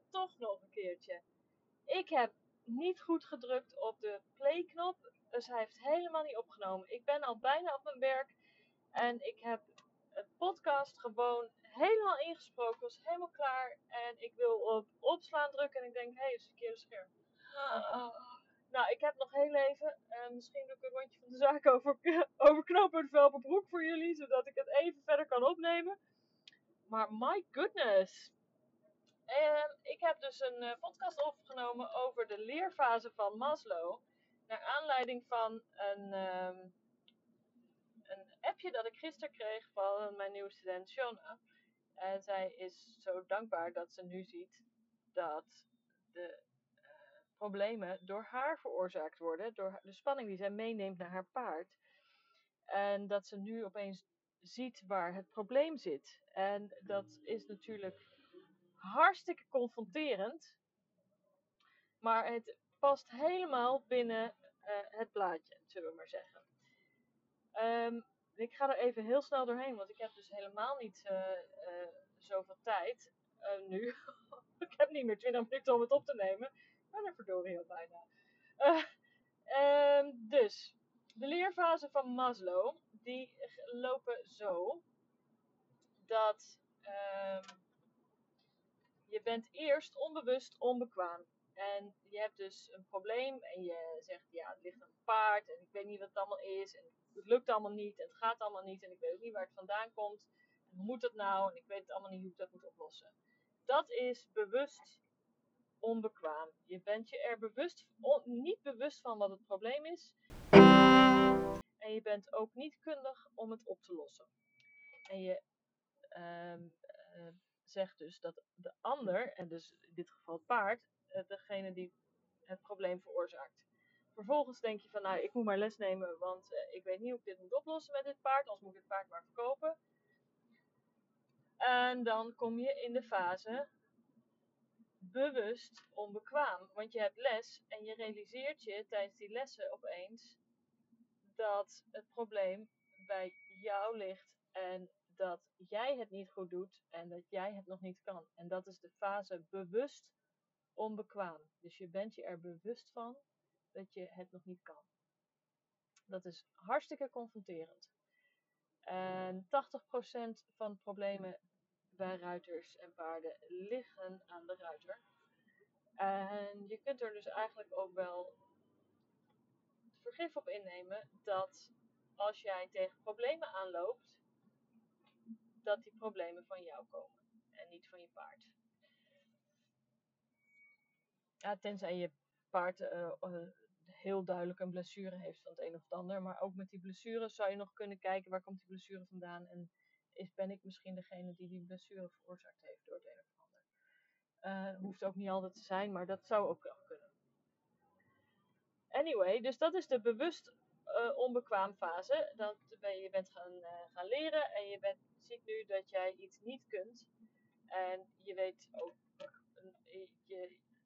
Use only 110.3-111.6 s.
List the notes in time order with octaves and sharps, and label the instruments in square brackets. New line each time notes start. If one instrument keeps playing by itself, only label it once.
[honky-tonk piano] E3 G3 [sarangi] C4